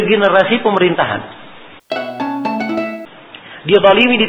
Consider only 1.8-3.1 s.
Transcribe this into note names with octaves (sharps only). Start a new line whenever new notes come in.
E5
B2 F#5
C#4 A5
A3 A5
F#5
E4
E5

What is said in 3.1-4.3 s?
Dia balimi di